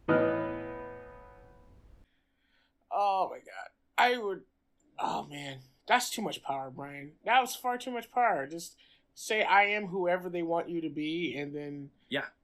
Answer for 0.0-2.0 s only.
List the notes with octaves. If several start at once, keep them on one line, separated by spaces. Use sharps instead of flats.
A2 E3 B3 D#5 F6 F#6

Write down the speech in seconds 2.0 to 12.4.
Oh my god. I would Oh man. That's too much power, Brian. That was far too much power. Just say I am whoever they want you to be and then Yeah.